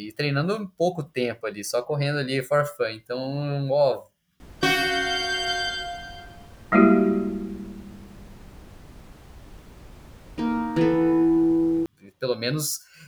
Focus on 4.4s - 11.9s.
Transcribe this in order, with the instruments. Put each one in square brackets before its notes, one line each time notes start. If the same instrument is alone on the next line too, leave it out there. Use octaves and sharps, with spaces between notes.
[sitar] F#4 [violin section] F5 G6
[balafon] G3 G#3 A#3 E4 F#4 G4
[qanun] A#3 D#4
E3 B3 A4